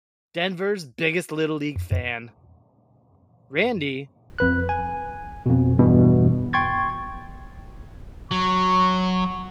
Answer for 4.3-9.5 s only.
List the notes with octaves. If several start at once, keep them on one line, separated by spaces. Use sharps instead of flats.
F2 B4 F#6
G#5
F2 B2
E2 G2 B2 E3
G5 C6 C#6 G#6 A6
F#3 C#6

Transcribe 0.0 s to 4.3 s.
Denver's biggest Little League fan. Randy,